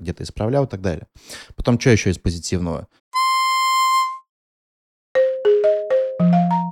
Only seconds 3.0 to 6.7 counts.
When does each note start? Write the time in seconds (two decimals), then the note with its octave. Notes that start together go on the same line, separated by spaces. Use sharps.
3.15 C6
5.15 C5
5.45 G#4
5.64 D#5
5.91 C5
6.20 F3
6.33 F5
6.51 A#5